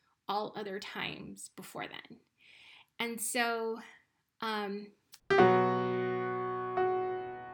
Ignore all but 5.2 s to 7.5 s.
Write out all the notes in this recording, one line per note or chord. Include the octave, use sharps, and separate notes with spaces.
G4
B2 F#3 F#4
F#4